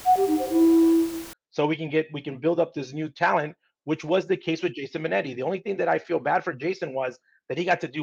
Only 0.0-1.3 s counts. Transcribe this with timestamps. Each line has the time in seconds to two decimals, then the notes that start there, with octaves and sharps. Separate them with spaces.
0.06 F#5
0.17 G4
0.28 D#4
0.39 C5
0.50 E4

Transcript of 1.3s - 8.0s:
So we can get we can build up this new talent, which was the case with Jason Benetti. The only thing that I feel bad for Jason was that he got to do